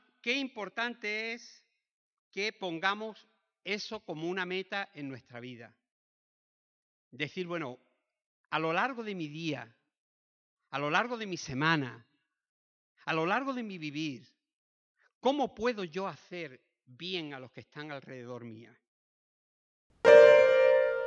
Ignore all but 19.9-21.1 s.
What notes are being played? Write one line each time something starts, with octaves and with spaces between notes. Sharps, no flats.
A#4 C5 D5